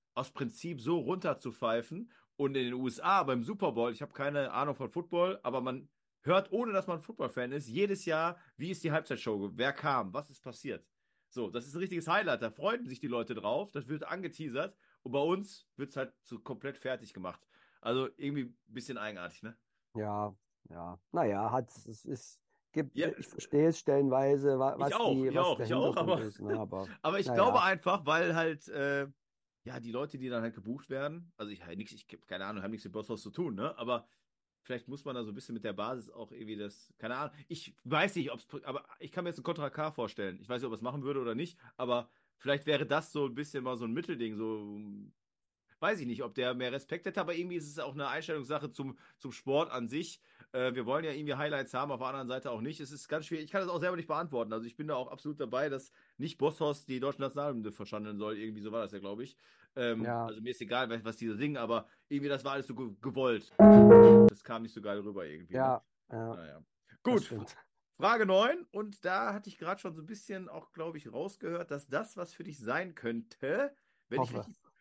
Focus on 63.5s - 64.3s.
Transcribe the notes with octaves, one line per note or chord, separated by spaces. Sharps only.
G#3 E5
A#2
G#3 A#4
G#3